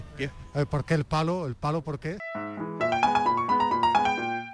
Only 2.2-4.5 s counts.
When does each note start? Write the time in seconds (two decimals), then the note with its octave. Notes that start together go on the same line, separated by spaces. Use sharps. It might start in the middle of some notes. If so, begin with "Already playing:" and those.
Already playing: E5
2.35 G#2
2.57 E3 G#3
2.80 A#2 E5
2.92 G5
3.03 G#3 B3 G#5
3.15 G#5
3.25 A#2 B5
3.37 C#6
3.48 G#3 B3 B5
3.60 A#5
3.71 A#2 B5
3.83 A#5
3.95 G#3 B3 G#5
4.05 G5
4.17 A#2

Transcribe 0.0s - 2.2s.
¿Qué, eh, ¿Por qué el palo? ¿El palo por qué?